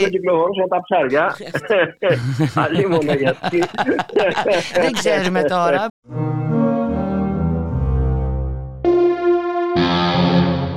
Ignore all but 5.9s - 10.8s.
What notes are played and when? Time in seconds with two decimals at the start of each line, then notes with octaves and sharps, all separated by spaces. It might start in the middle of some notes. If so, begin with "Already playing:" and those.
6.07 B2 D#3
6.50 A#3 C#4
6.90 D#2 G3
7.29 E2
7.69 C2 C3
8.84 F4
9.76 F2
10.14 C#3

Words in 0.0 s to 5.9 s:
δεν κυκλοφορούσαν τα ψάρια. αλλή μόνο γιατί. δεν ξέρουμε τώρα.